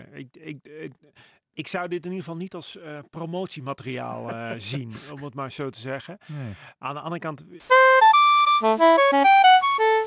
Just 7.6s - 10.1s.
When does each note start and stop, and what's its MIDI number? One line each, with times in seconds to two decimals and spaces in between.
7.71 8.01 72
8.01 8.11 81
8.14 8.44 86
8.46 8.58 86
8.63 8.73 57
8.80 8.94 64
8.98 9.08 73
9.12 9.22 61
9.24 9.42 79
9.44 9.57 78
9.63 9.76 85
9.79 10.01 69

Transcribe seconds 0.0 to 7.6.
Ik, ik, ik, ik zou dit in ieder geval niet als eh, promotiemateriaal zien, om het maar zo te zeggen. Nee. Aan de andere kant,